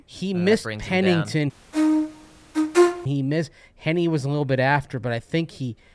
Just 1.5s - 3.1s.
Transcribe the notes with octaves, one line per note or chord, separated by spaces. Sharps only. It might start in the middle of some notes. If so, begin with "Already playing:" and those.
D#4
D#4
F4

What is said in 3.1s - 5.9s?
He missed Henne was a little bit after, but I think he,